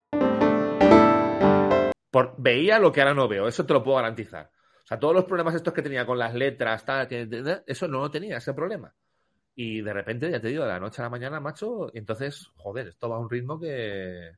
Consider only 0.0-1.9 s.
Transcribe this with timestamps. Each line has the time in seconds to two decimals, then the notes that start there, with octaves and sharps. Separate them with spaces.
0.13 D4
0.21 A2 G3 C4
0.41 A3 D4
0.81 G3 D4 G4
0.85 A2
0.91 E4 A4
1.41 G2 D3 G3
1.71 C5 E5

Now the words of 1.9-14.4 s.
Por... Veía lo que ahora no veo, eso te lo puedo garantizar. O sea, todos los problemas estos que tenía con las letras, tal, eso no lo tenía, ese problema. Y de repente, ya te digo, de la noche a la mañana, macho, y entonces, joder, esto va a un ritmo que.